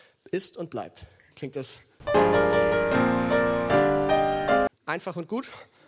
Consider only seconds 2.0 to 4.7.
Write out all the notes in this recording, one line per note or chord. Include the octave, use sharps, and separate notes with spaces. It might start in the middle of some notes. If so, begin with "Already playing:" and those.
D5
G2 F3 G#3 D4 G#4 C5
A#4 D5
A#4 D5
A#4
A#2 F3 C4 A#4
A#4 D5
D3 G3 D4 D5 F5
D#5 G5
G#3 C4 D5 F5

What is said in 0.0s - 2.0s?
ist und bleibt. Klingt das